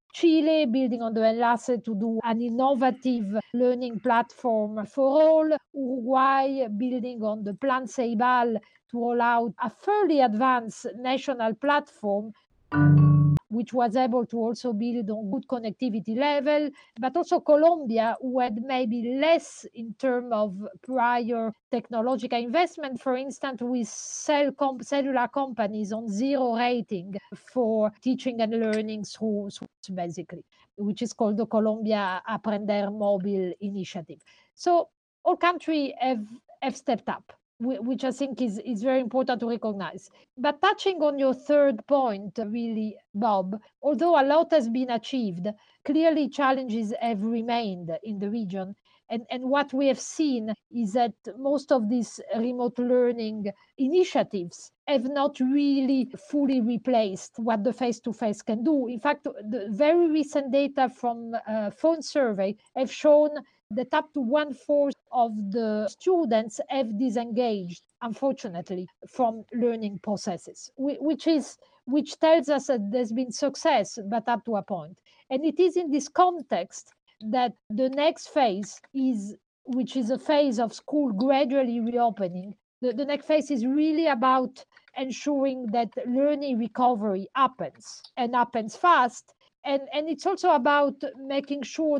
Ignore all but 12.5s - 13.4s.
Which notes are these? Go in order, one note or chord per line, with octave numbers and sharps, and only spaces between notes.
G2 D3 F3 D4
C#4